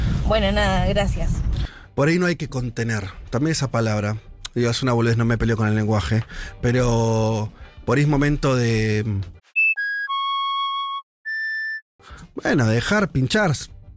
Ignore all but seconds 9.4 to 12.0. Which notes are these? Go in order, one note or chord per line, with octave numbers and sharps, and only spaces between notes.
E7
G#6
C#6
A6